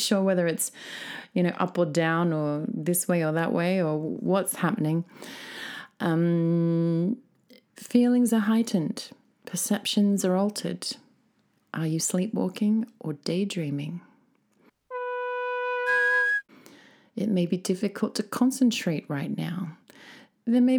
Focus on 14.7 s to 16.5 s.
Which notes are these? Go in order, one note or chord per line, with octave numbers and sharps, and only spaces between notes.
B4
G#6